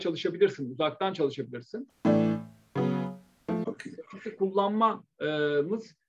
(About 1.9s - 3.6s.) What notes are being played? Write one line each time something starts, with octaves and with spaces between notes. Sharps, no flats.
A2 E3 A3 D4
C#3 F#3 B3
F3 A3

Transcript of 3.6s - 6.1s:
Okay. Kullanmamız